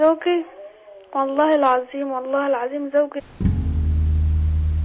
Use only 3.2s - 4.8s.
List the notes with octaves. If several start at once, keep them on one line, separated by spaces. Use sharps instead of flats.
F1 D#2